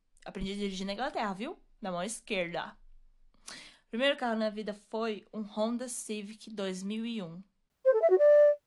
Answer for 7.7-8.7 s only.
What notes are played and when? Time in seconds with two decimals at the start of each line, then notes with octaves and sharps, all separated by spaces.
7.85 C5
7.93 A4
8.01 E5
8.10 F#4
8.18 D5